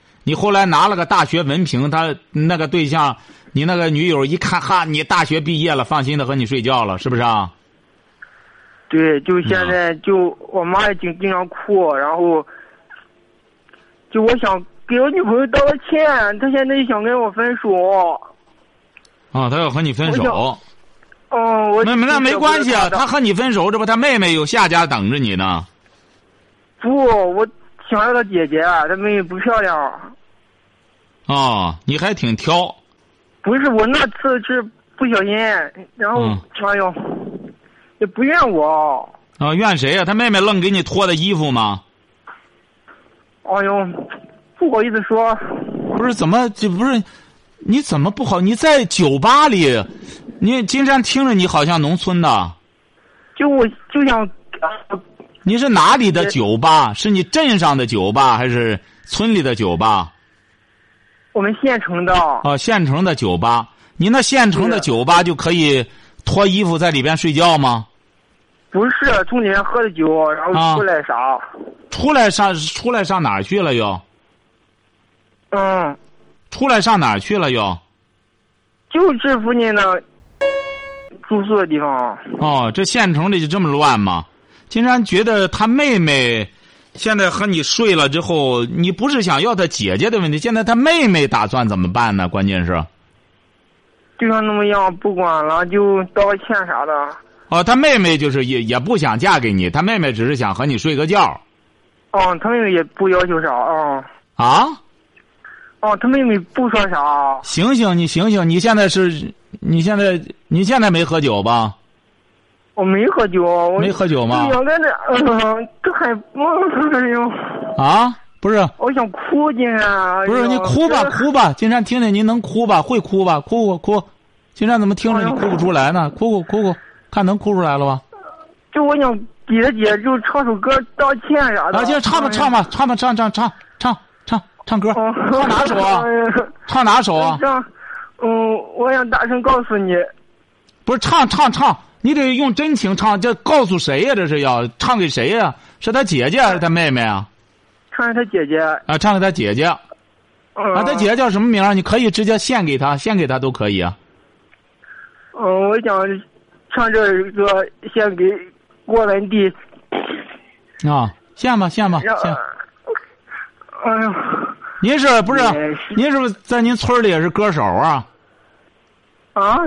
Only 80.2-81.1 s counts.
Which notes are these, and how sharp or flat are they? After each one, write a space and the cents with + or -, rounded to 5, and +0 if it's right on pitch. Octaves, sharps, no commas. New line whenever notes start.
C#5 -20